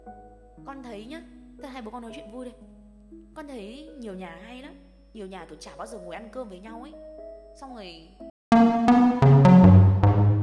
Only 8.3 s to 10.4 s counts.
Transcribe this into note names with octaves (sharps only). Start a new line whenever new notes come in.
A#3
B3
C#3
F#3
G2
G#2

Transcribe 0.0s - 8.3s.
con thấy nhá thật hai bố con nói chuyện vui đây. Con thấy nhiều nhà hay lắm nhiều nhà kiểu chả bao giờ ngồi ăn cơm với nhau ấy. Xong rồi